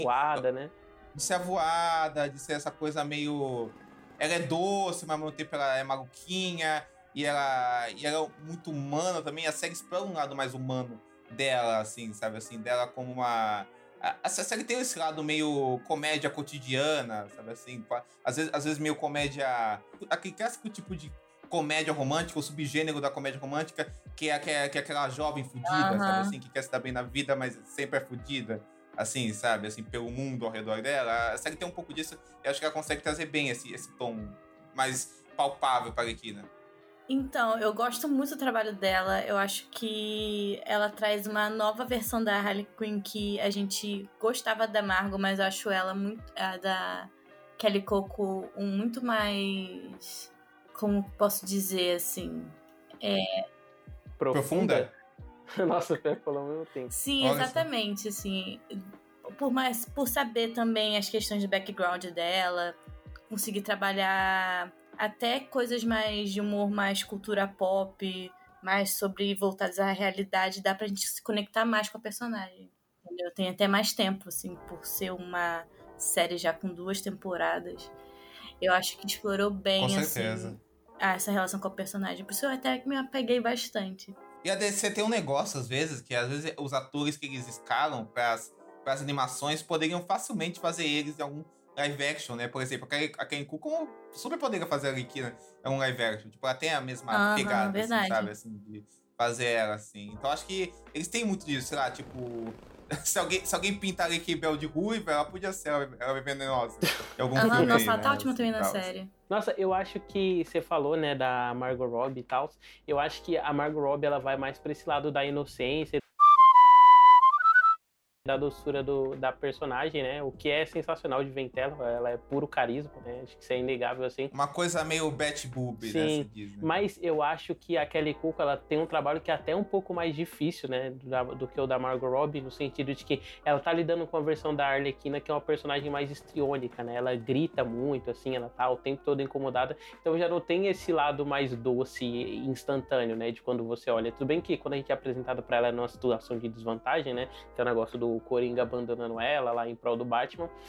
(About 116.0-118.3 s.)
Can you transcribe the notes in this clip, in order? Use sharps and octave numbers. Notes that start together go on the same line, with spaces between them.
D6
C6
B5
C6
D6
F#6
E6
F#6
E6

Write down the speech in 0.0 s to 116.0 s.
avoada, né? de ser avoada, de ser essa coisa meio. Ela é doce, mas ao mesmo tempo ela é maluquinha. E ela, e ela é muito humana também. A série explora um lado mais humano dela, assim, sabe? Assim, dela como uma. A, a série tem esse lado meio comédia cotidiana, sabe assim? Às vezes, às vezes meio comédia. Aquele clássico tipo de comédia romântica, o subgênero da comédia romântica, que é, que é, que é aquela jovem fudida, Aham. sabe assim? Que quer se dar bem na vida, mas sempre é fudida. Assim, sabe? Assim, pelo mundo ao redor dela. A série tem um pouco disso. Eu acho que ela consegue trazer bem esse, esse tom mais palpável para a Arlequina. Então, eu gosto muito do trabalho dela. Eu acho que ela traz uma nova versão da Harley Quinn que a gente gostava da Margot, mas eu acho ela muito a da Kelly Coco um muito mais como posso dizer assim? Profunda? Nossa, até falou ao mesmo tempo. Sim, Olha só. exatamente, assim. Por mais por saber também as questões de background dela, conseguir trabalhar até coisas mais de humor, mais cultura pop, mais sobre voltadas à realidade, dá pra gente se conectar mais com a personagem. Entendeu? Tem até mais tempo, assim, por ser uma série já com duas temporadas. Eu acho que explorou bem, Com assim, certeza. essa relação com a personagem. Por isso eu até me apeguei bastante. E a DC tem um negócio, às vezes, que às vezes os atores que eles escalam para as animações poderiam facilmente fazer eles em algum live action, né? Por exemplo, a Cook como super poderia fazer a Arlequina é um live action. Tipo, ela tem a mesma pegada, assim, sabe? Assim, de fazer ela, assim. Então acho que eles têm muito disso, sei lá, tipo... Se alguém, se alguém pintar a Bel de ruiva, ela podia ser ela, ela venenosa. Em algum Aham, filme nossa, aí, ela né? tá ótima também na Tal. série. Nossa, eu acho que você falou, né, da Margot Robbie e tal. Eu acho que a Margot Robbie ela vai mais pra esse lado da inocência e